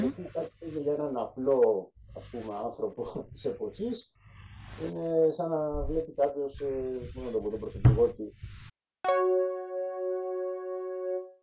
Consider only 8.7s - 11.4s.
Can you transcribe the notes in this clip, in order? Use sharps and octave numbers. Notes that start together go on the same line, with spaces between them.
F#4 C#5